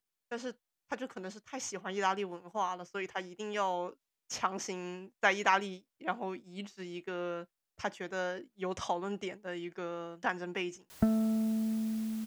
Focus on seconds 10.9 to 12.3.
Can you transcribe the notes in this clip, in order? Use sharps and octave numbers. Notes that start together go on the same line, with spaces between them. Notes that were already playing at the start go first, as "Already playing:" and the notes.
A3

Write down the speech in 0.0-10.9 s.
但是他就可能是太喜欢意大利文化了，所以他一定要强行在意大利，然后移植一个。他觉得有讨论点的一个战争背景。